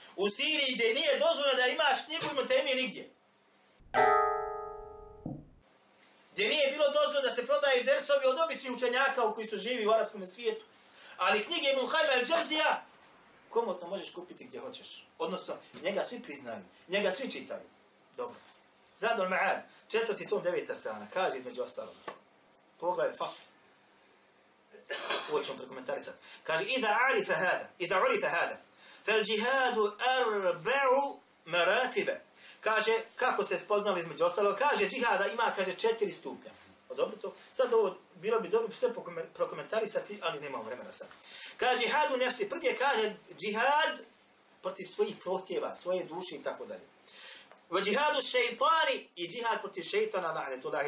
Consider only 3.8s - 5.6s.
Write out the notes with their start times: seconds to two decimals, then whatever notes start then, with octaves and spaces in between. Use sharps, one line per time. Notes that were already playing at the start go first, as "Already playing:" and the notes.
3.94 G#4 A4 D#5 E5 F#5 G5